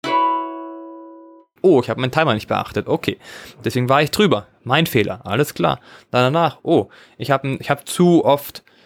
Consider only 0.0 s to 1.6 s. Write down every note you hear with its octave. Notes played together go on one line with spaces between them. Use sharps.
E4 F#4 B4 C#5